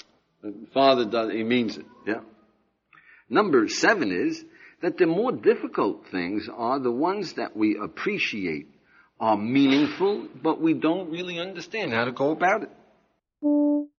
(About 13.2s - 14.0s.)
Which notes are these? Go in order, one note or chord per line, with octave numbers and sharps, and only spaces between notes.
D4